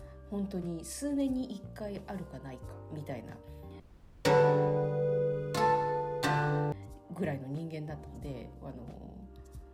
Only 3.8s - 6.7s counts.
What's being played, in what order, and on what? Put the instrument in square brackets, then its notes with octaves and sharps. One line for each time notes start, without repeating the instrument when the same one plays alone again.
[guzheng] D3 F#3 G3 [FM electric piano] G#4 B4
[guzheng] F4 A4
D3 F4 G4